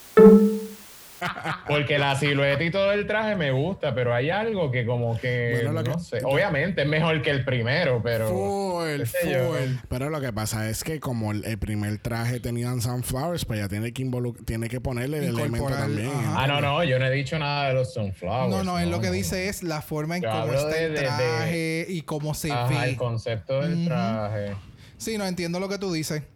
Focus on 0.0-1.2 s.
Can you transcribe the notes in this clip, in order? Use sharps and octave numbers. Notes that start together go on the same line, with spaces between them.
G3 G#3 A4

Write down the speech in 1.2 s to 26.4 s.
Porque la silueta y todo el traje me gusta, pero hay algo que como que, Bueno, lo no que- sé. Obviamente es mejor que el primero, pero... Full, yo. full. Pero lo que pasa es que como el, el primer traje tenía Sunflowers, pues ya tiene que tiene que ponerle el elemento también. ajá. Ah, no, no, yo no he dicho nada de los sunflowers. No, no, él lo que no. dice es la forma en Yo cómo está de- el de- de- traje y cómo se Ajá, ve. el concepto del Ujú. traje. Sí, no entiendo lo que tú dices.